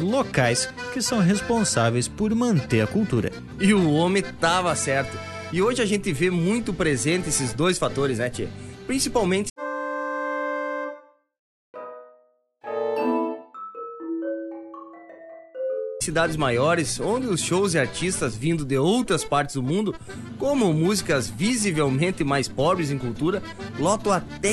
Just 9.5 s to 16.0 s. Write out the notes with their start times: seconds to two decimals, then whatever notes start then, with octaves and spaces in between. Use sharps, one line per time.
9.58 D4 C5
11.74 B4 D#5
12.64 A#2 A4 D#5 G#5
12.96 B3 C4 E4 D5 A5 E7
13.54 E6
13.75 A#4
14.00 E4
14.22 C#5
14.51 G#5
14.74 C#6
14.93 F5
15.09 E5
15.29 F5
15.55 C5
15.70 A4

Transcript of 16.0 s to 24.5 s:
cidades maiores, onde os shows e artistas vindo de outras partes do mundo, como músicas visivelmente mais pobres em cultura, lotam até